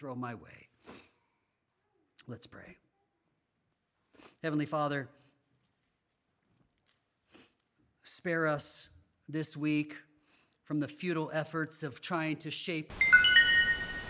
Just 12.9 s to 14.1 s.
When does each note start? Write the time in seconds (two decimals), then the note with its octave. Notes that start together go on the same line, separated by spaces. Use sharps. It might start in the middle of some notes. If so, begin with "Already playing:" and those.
13.01 C7
13.13 F#6
13.24 F#7
13.36 A#6